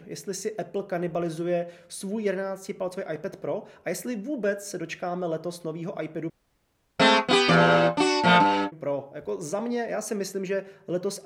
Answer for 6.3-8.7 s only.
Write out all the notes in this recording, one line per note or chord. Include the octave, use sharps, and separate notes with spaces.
G#3 A3 C4
B3 F4 G4
E2 A#2 D5
D4 F#4
A#2 F3 A3
G2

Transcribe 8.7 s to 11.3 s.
Pro jako za mě, já si myslím, že letos